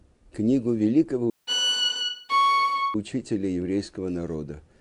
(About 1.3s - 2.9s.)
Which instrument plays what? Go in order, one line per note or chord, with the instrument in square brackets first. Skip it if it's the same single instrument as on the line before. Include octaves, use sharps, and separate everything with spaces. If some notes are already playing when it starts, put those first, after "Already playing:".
[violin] F#6
C#6